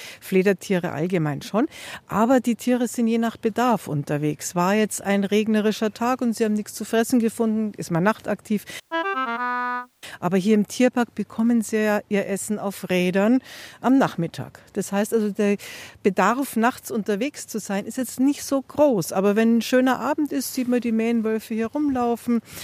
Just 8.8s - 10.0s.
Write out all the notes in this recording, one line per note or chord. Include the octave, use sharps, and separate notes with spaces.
E4
G4
C4
A#3
B3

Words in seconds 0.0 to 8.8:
Fledertiere allgemein schon. Aber die Tiere sind je nach Bedarf unterwegs. War jetzt ein regnerischer Tag und sie haben nichts zu fressen gefunden, ist man nachtaktiv.